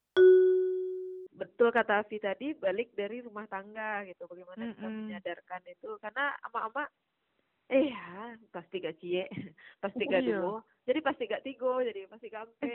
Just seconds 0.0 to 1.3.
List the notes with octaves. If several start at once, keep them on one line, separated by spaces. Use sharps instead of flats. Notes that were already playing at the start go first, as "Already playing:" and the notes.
F#4